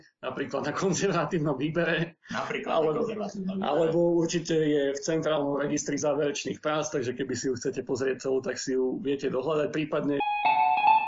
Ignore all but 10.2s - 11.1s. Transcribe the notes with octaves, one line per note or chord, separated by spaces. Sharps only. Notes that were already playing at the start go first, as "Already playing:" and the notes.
Already playing: G#5
F#5 A5
G#5
A5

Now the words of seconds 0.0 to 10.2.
napríklad na konzervatívnom výbere. Napríklad alebo, na konzervatívnom výbere. Alebo určite je v centrálnom registri záverečných prác, takže keby si ju chcete pozrieť celú, tak si ju viete dohľadať. Prípadne